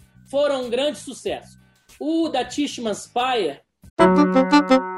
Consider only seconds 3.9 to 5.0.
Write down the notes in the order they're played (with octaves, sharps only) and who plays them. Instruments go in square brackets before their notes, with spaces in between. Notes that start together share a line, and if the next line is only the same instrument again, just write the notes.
[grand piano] F#3 [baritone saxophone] E4
[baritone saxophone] D4
C4
D4
C4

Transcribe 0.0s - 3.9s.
foram um grande sucesso. O da Tishman Spire,